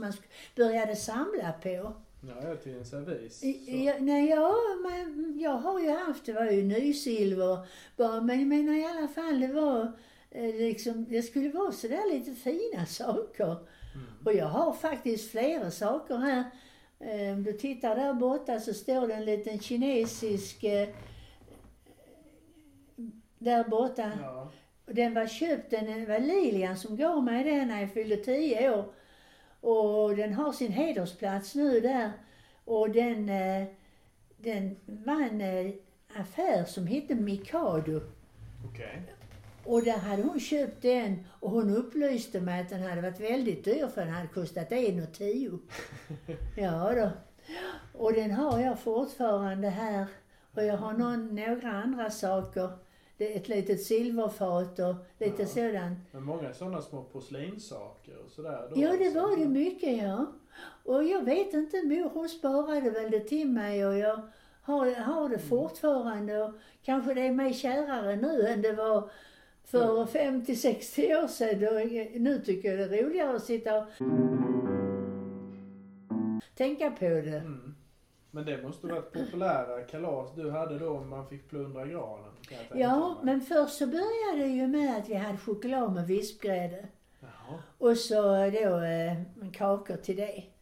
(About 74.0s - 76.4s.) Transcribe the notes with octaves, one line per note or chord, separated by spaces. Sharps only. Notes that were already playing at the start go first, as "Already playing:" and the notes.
Already playing: C3
D#3
C3
C3
B2
G2
A2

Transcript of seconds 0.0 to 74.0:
man började samla på. Ja, till en servis. Ja, nej, ja, men jag har ju haft, det var ju nysilver bara, men jag menar i alla fall det var eh, liksom, det skulle vara sådär lite fina saker. Mm. Och jag har faktiskt flera saker här. Eh, Om du tittar där borta så står det en liten kinesisk eh, där borta. Ja. Den var köpt, den var Lilian som gav mig den när jag fyllde 10 år. Och den har sin hedersplats nu där. Och den, eh, den var en eh, affär som hette Mikado. Okej. Och där hade hon köpt den och hon upplyste mig att den hade varit väldigt dyr för den hade kostat 1,10. Ja då. Och den har jag fortfarande här. Och jag har någon, några andra saker. Ett litet silverfat och lite Ja. sådant. Men många sådana små porslinssaker och sådär. då Ja, det alltså. var det mycket ja. Och jag vet inte, mor hon sparade väl det till mig och jag har, har det fortfarande. Och kanske det är mig kärare nu än det var för 50-60 år sedan. Nu tycker jag det är roligare att sitta och